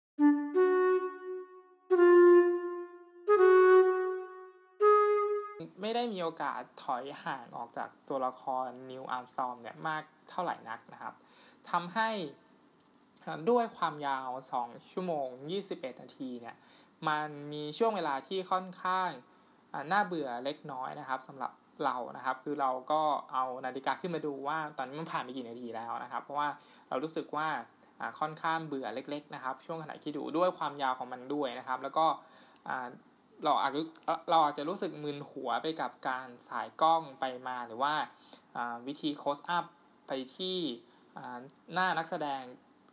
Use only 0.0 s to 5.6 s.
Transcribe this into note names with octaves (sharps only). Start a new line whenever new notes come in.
D4
F#4
F#4
F4
G#4
F#4
G#4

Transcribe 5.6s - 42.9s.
ไม่ได้มีโอกาสถอยห่างออกจากตัวละครนีล อาร์มสตรองเนี่ยมากเท่าไหร่นักนะครับทำให้ด้วยความยาว 2 ชั่วโมง 21 นาทีเนี่ย มันมีช่วงเวลาที่ค่อนข้างน่าเบื่อเล็กน้อยนะครับสำหรับเรานะครับ คือเราก็เอานาฬิกาขึ้นมาดูว่าตอนนี้มันผ่านไปกี่นาทีแล้วนะครับ เพราะว่าเรารู้สึกว่าค่อนข้างเบื่อเล็ก ๆ นะครับ ช่วงขณะที่ดูด้วยความยาวของมันด้วยนะครับ แล้วก็เราอาจจะเราอาจจะรู้สึกมึนหัวไปกับการสายกล้องไปมาหรือว่าวิธีโคสอัพไปที่หน้านักแสดง